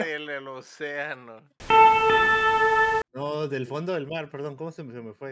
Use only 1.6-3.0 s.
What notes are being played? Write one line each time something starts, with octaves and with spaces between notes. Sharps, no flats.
A4
A4